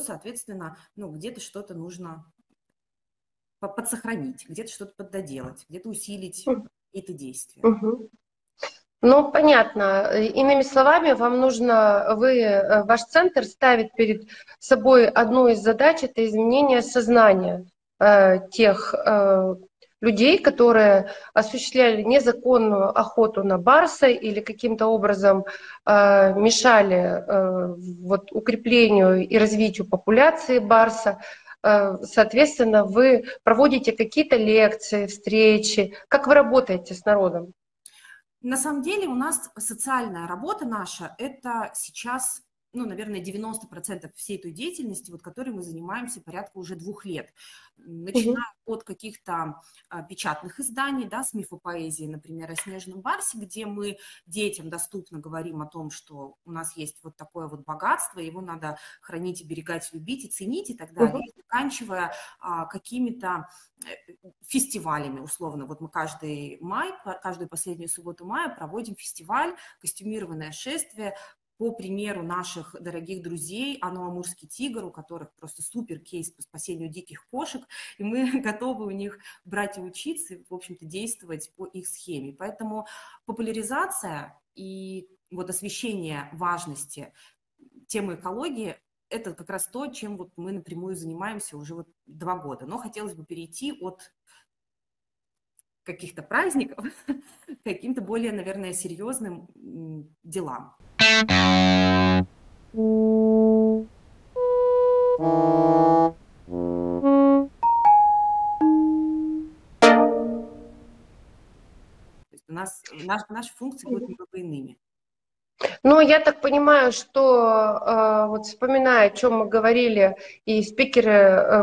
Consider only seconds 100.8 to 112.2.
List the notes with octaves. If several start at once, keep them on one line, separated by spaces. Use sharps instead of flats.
A3
F#2
A3
B4
D#3 E3
F2
C#4
A#5
G#5
D#4
A#3 D4 A4 A#4 D5 D#5